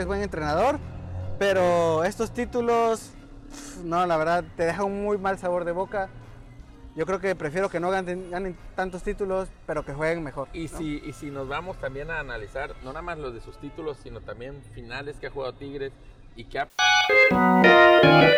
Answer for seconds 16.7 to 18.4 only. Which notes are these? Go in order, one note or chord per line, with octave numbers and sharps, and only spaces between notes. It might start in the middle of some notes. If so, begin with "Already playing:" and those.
F#5 G#5 D6 F#6
G#4 C5
F#3 B3
F4 A#4 D#5
D#3 C#4 F4 D5 G#5
B4 D5